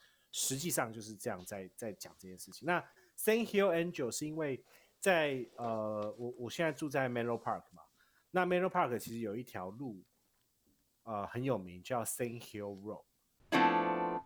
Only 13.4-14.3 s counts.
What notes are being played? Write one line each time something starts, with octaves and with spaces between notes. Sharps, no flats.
F3 A3 B3 C4 D4 E4